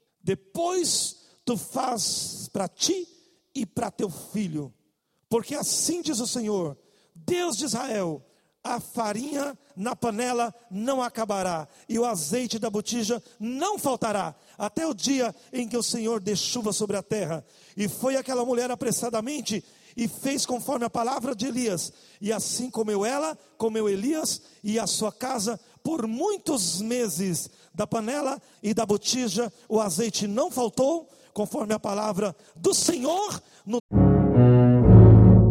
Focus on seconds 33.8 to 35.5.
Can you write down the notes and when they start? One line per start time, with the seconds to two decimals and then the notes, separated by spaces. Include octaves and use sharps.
33.92 C#2 G#2 C#3 F#3
34.32 B2
34.82 A1 F2 A#2 F#3